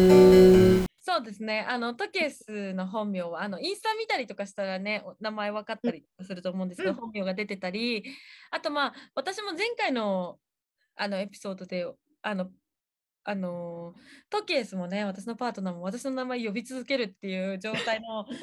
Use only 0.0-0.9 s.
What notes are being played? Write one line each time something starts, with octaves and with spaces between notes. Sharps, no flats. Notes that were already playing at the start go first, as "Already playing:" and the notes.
Already playing: F#3
B2 D4
F#3
A2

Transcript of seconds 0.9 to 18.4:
そうですね。あのトケスの本名はあのインスタ見たりとかしたらね名前分かったりすると思うんですけど、うん、本名が出てたりあとまあ私も前回のあのエピソードであのあのトキエスもね私のパートナーも私の名前呼び続けるっていう状態の